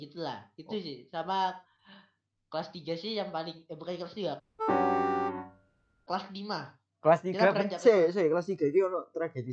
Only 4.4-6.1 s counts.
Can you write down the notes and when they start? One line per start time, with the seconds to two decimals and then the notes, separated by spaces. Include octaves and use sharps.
4.60 A4
4.68 G2 F#3 C#4 F#4 G4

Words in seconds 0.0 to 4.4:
gitulah. Itu sih sama kelas 3 sih yang paling eh bukan kelas 3